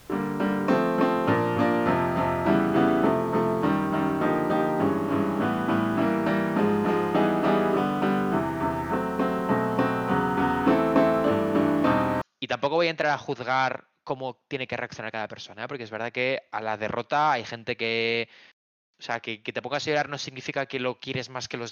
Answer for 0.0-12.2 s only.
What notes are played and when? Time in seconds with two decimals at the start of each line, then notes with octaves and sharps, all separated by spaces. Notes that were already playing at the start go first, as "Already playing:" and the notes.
0.10 D3 G3 A#3
0.40 D3 G3 A#3
0.68 F3 A3 C4
0.98 F3 A3 C4
1.27 A#2 F3 A#3 D4
1.56 A#2 F3 A#3 D4
1.86 F2 C3 F3
2.16 F2 C3 F3
2.45 C#3 E3 G3 B3 E4
2.74 C#3 E3 G3 B3 E4
3.03 C3 F3 A3
3.32 C3 F3 A3
3.62 F#2 D#3 G3
3.92 F#2 D#3 G3
4.21 D3 F3 A#3 D#4 G4
4.50 D3 F3 A#3 D#4 G4
4.79 G2 E3 G#3 C#4
5.08 G2 E3 G#3 C#4
5.38 A2 E3 G3 B3
5.68 A2 E3 G3 B3
5.97 E3 G3 A#3
6.26 E3 G3 A#3
6.56 G#2 F3 G#3
6.84 G#2 F3 G#3
7.14 E3 G3 B3 D#4 G#4
7.43 E3 G3 B3 D#4 G#4
7.73 D3 G3 B3
8.01 D3 G3 B3
8.32 E2 C3 E3
8.60 E2 C3 E3
8.90 F#3 A3 C4
9.19 F#3 A3 C4
9.49 B2 F#3 A3 C4
9.78 B2 F#3 A3 C4
10.08 E2 C#3 F#3 B3
10.37 E2 C#3 F#3 B3
10.66 E3 A3 C4 E4 A4
10.95 E3 A3 C4 E4 A4
11.24 G2 E3 A3 D4
11.54 G2 E3 A3 D4
11.84 E2 B2 G3 C4 D#4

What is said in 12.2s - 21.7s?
y tampoco voy a entrar a juzgar cómo tiene que reaccionar cada persona, ¿eh? porque es verdad que a la derrota hay gente que, o sea, que, te pongas a llorar no significa que lo quieres más que los